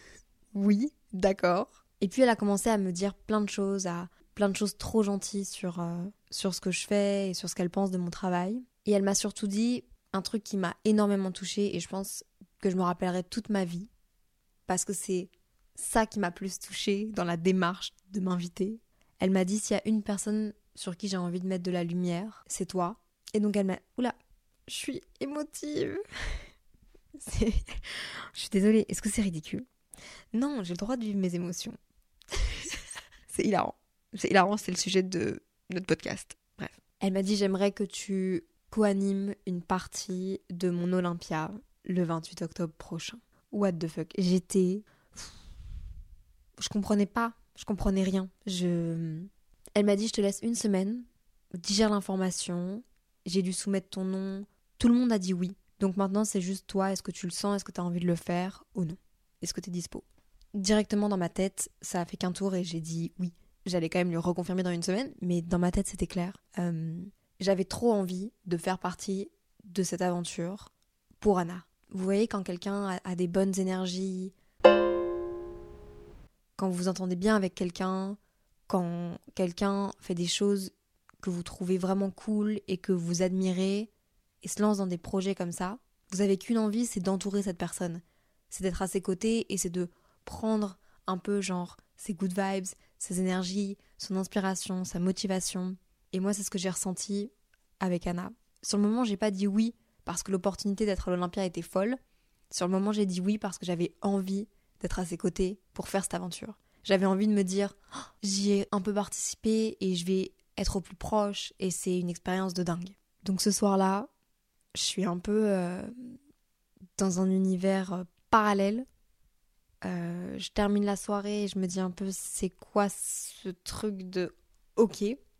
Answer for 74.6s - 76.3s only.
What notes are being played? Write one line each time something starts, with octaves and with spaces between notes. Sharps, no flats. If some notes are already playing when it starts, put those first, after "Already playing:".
G#3 F4 C5 D5 B5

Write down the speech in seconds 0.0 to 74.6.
oui, d'accord. Et puis elle a commencé à me dire plein de choses, à plein de choses trop gentilles sur, euh, sur ce que je fais et sur ce qu'elle pense de mon travail. Et elle m'a surtout dit un truc qui m'a énormément touchée et je pense que je me rappellerai toute ma vie parce que c'est ça qui m'a plus touchée dans la démarche de m'inviter. Elle m'a dit s'il y a une personne sur qui j'ai envie de mettre de la lumière, c'est toi. Et donc elle m'a... Oula, je suis émotive. je suis désolée, est-ce que c'est ridicule? Non, j'ai le droit de vivre mes émotions. c'est hilarant. C'est hilarant, c'est le sujet de notre podcast. Bref. Elle m'a dit j'aimerais que tu co-anime une partie de mon Olympia le 28 octobre prochain. What the fuck? J'étais... Je comprenais pas, je comprenais rien. Je... Elle m'a dit je te laisse une semaine, digère l'information, j'ai dû soumettre ton nom. Tout le monde a dit oui. Donc maintenant c'est juste toi, est-ce que tu le sens, est-ce que tu as envie de le faire ou non? Est-ce que tu es dispo? Directement dans ma tête, ça a fait qu'un tour et j'ai dit oui. J'allais quand même lui reconfirmer dans une semaine, mais dans ma tête c'était clair. Euh, j'avais trop envie de faire partie de cette aventure pour Anna. Vous voyez, quand quelqu'un a, des bonnes énergies,